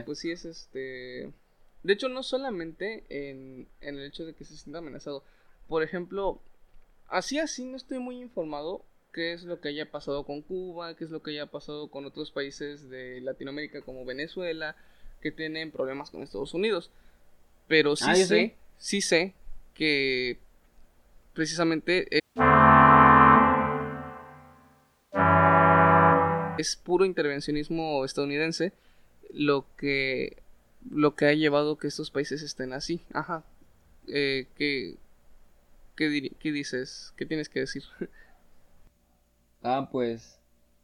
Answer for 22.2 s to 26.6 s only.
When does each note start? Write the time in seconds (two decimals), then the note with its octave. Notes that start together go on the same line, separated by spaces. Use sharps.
22.37 E2 D3 A3 C4
25.14 F#2 E3 G3